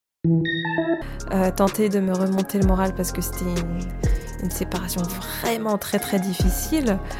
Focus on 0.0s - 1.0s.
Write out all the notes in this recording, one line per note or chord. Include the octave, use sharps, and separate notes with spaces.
E3
A#6
A5
E4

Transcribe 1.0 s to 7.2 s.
euh, tentaient de me remonter le moral parce que c'était une, séparation vraiment très très difficile.